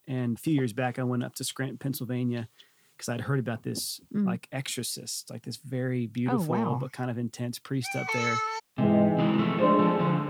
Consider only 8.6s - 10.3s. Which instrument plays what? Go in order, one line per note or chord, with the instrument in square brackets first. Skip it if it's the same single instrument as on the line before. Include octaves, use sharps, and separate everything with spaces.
[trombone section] G#2 E3 G#3 [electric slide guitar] C3
[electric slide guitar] E3 G#3
G#3
F3 A3
[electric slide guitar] F3 A3 [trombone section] G#3 D4 G#4 C5
[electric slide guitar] F3 A3
D3 F3